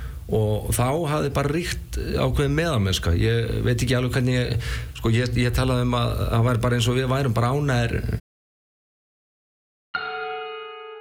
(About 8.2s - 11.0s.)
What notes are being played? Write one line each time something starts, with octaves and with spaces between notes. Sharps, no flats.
G#4 A4 F#5 F6